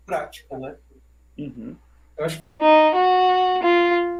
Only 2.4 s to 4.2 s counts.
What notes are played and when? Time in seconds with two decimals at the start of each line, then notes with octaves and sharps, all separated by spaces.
2.62 D#4
2.96 F#4
3.63 F4